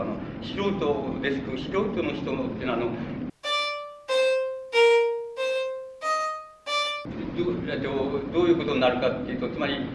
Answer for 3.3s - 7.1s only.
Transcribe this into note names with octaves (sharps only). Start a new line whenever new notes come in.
D5
C5
A#4
C5
D#5
D5